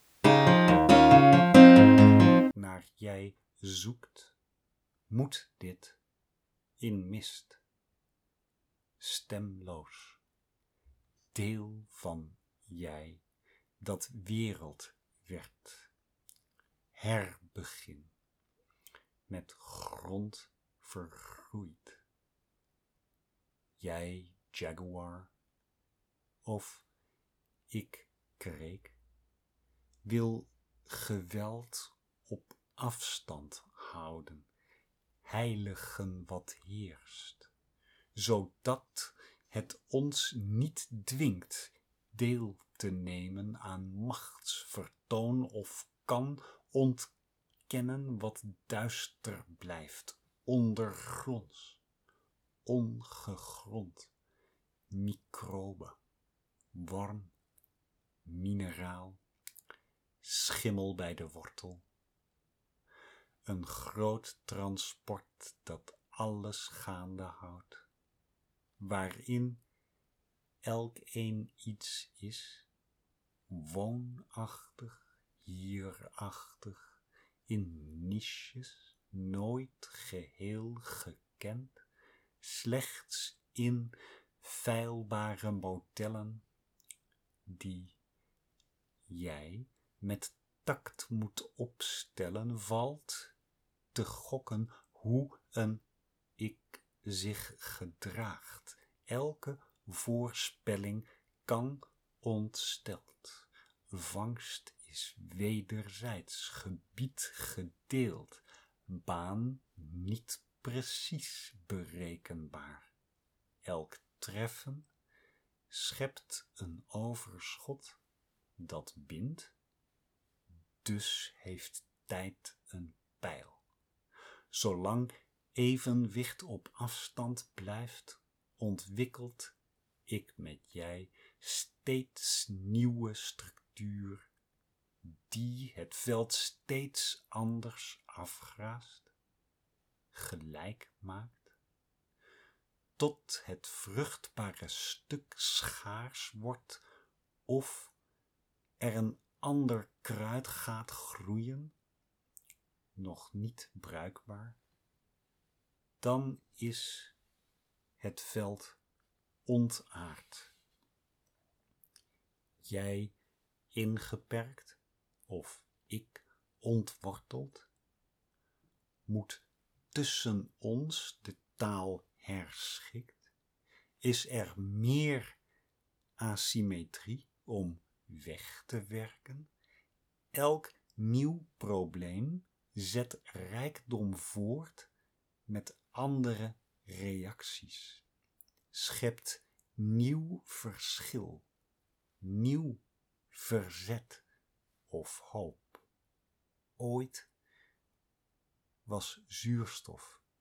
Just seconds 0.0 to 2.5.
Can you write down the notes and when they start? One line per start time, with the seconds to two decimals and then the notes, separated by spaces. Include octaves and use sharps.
0.24 C#3 D#4 G4
0.47 F3
0.68 D#2
0.89 D#2 C#4 F4
1.11 C#3
1.33 F3
1.54 F3 C4 D#4
1.76 G#2
1.98 G#2
2.20 F3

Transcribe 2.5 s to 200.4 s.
naar jij zoekt, moet dit in mist, stemloos, deel van jij dat wereld werd, herbegin met grond vergroeit. Jij jaguar of ik kreek wil geweld op afstand houden, heiligen wat heerst, zodat het ons niet dwingt deel te nemen aan machtsvertoon of kan ontkennen wat duister blijft, ondergronds, ongegrond, microbe, worm, mineraal, schimmel bij de wortel. Een groot transport dat alles gaande houdt, waarin elk een iets is, woonachtig, hierachtig, in niches, nooit geheel gekend, slechts in feilbare modellen die jij met tact moet opstellen, valt te gokken hoe een ik zich gedraagt. Elke voorspelling kan ontsteld. Vangst is wederzijds, gebied gedeeld, baan niet precies berekenbaar. Elk treffen schept een overschot dat bindt, dus heeft tijd een pijl. Zolang evenwicht op afstand blijft, ontwikkelt ik met jij steeds nieuwe structuur, die het veld steeds anders afgraast, gelijk maakt, tot het vruchtbare stuk schaars wordt of er een ander kruid gaat groeien, nog niet bruikbaar, dan is het veld ontaard. Jij ingeperkt of ik ontworteld, moet tussen ons de taal herschikt, is er meer asymmetrie om weg te werken. Elk nieuw probleem zet rijkdom voort met andere reacties schept nieuw verschil, nieuw verzet of hoop. Ooit was zuurstof